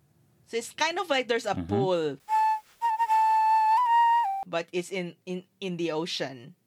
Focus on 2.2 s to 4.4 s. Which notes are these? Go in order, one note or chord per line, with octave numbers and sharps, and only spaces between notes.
A5
A#5
A5
A#5
A5
B5
A#5
G5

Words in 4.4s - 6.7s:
but it's in in in the ocean